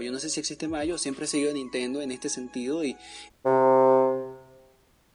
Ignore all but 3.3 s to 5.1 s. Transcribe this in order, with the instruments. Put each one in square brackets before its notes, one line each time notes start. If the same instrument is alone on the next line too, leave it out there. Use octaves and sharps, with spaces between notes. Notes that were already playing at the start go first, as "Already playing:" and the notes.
[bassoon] C3